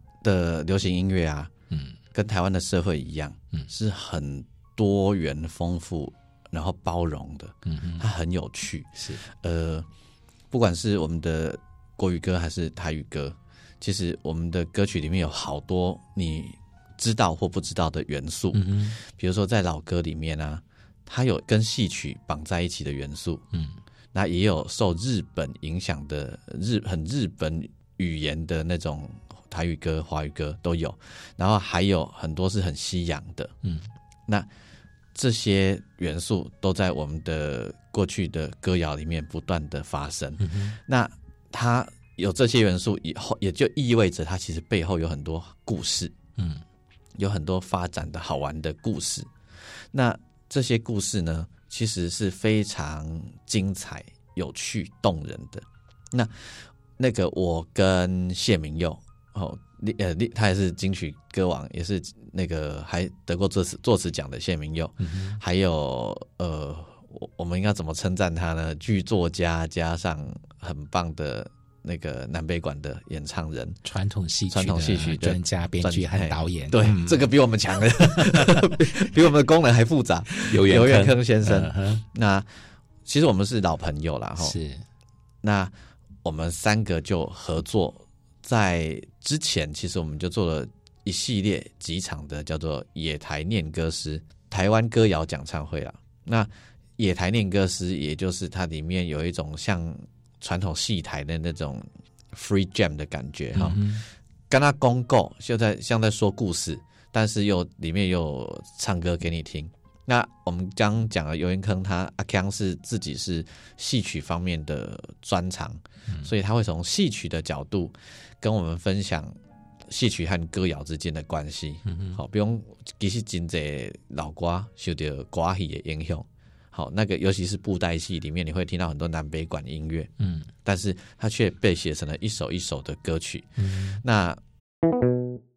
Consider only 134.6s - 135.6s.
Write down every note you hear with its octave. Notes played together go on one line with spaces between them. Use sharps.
E3
B3
B2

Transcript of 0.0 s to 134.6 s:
的流行音乐啊，嗯，跟台湾的社会一样，嗯，是很多元丰富，然后包容的，嗯嗯，它很有趣，是，呃，不管是我们的国语歌还是台语歌，其实我们的歌曲里面有好多你知道或不知道的元素，嗯，比如说在老歌里面啊。它有跟戏曲绑在一起的元素，嗯，那也有受日本影响的日很日本语言的那种台语歌、华语歌都有，然后还有很多是很西洋的，嗯，那这些元素都在我们的过去的歌谣里面不断的发生，嗯，那它有这些元素以后，也就意味着它其实背后有很多故事，嗯，有很多发展的好玩的故事，那。这些故事呢，其实是非常精彩、有趣、动人的。那那个我跟谢明佑哦，呃，他也是金曲歌王，也是那个还得过作词作词奖的谢明佑。嗯、还有呃，我我们应该怎么称赞他呢？剧作家加上很棒的。那个南北管的演唱人，传统戏曲传统戏曲专家、编剧和导演，对，嗯、这个比我们强的，比我们的功能还复杂。刘刘远坑先生，嗯、那其实我们是老朋友了哈。是，那我们三个就合作，在之前其实我们就做了一系列几场的叫做“野台念歌诗”台湾歌谣讲唱会了。那“野台念歌诗”也就是它里面有一种像。传统戏台的那种 free jam 的感觉哈，跟他公告就在像在说故事，但是又里面又有唱歌给你听。那我们刚讲了游云坑，他阿康是自己是戏曲方面的专长，嗯、所以他会从戏曲的角度跟我们分享戏曲和歌谣之间的关系。好，比如其实真济老歌受到歌戏的影响。好，那个尤其是布袋戏里面，你会听到很多南北管音乐，嗯，但是它却被写成了一首一首的歌曲，嗯，那